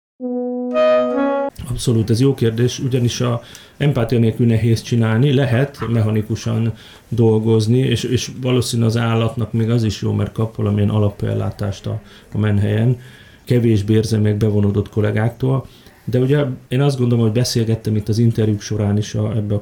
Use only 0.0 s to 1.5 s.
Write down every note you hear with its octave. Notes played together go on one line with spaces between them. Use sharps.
B3
D#5
C#4